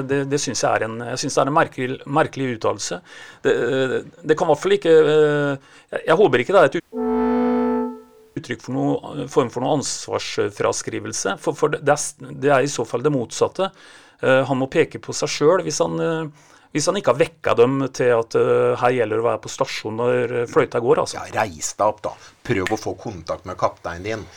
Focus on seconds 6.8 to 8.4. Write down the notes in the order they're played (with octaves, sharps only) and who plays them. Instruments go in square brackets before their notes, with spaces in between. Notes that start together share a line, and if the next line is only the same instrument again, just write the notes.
[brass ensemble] B3 A4